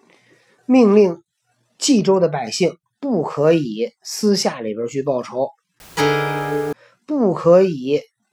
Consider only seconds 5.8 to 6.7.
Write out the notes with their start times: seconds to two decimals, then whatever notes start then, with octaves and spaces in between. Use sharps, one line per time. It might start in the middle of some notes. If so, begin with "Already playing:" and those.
5.97 D3 D#4 G#4 A#4 B4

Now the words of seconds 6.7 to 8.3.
不可以